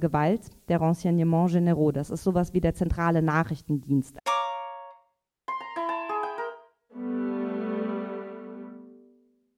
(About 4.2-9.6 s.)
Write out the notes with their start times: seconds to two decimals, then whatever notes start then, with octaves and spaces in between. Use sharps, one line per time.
4.26 C#5 F5 A#5 D6
5.48 C6
5.60 A#5
5.76 E4
5.89 A5
6.09 G#4
6.23 G5
6.38 A#4
6.93 G3 A3 B3